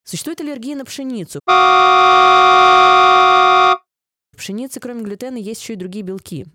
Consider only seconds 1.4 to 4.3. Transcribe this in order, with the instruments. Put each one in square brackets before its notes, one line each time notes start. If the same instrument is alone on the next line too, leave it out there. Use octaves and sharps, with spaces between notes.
[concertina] F#4 F5 D6 D#6